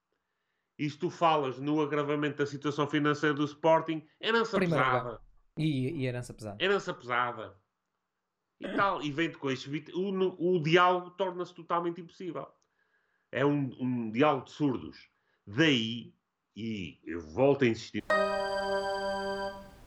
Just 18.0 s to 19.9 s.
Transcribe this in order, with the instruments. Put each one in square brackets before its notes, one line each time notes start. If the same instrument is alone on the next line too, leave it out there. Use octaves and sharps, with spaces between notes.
[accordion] G3 G6 [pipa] D#5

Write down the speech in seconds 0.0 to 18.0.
E se tu falas no agravamento da situação financeira do Sporting, herança primeiro pesada. E, e herança pesada. Herança pesada. E tal. E vem-te com este... O, o diálogo torna-se totalmente impossível. É um, um diálogo de surdos. Daí, e eu volto a insistir